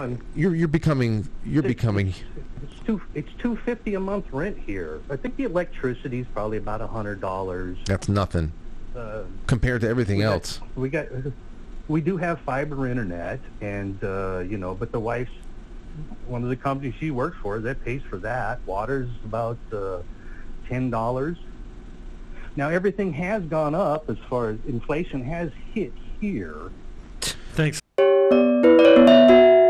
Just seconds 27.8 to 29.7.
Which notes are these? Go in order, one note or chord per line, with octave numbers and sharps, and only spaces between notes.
G4 C#5
B3 D5
E4 B4
D5
C#5
B3
E5
F#4 E5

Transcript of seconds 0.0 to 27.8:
I'm- you're you're becoming you're becoming. it's two it's two fifty a month rent here. I think the electricity is probably about a hundred dollars. That's nothing Uh, compared to everything we got- else. we got we do have fiber internet, and uh, you know, but the wife's one of the companies she works for that pays for that. Water's about uh, ten dollars. Now everything has gone up as far as inflation has hit here. Thanks